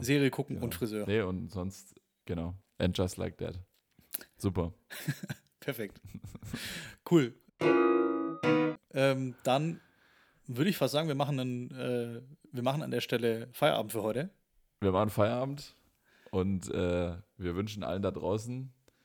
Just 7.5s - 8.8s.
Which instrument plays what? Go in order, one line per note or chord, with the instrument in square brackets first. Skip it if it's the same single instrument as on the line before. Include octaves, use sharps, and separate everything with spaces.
[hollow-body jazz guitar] E3 C#4 [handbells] F4 A#4
[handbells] D#6
[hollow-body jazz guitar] D#3 A#3 B3